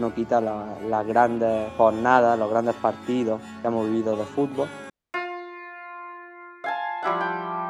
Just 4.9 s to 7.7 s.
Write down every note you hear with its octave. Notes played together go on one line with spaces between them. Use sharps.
F4
F5 G#5 A5
F3 G3 E4 F#5
G5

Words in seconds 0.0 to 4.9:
no quita las grandes jornadas, los grandes partidos que hemos vivido de fútbol.